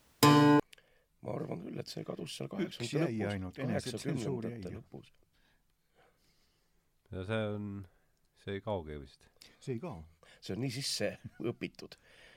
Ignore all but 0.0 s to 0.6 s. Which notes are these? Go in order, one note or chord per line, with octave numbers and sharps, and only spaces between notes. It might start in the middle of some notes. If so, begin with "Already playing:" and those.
D3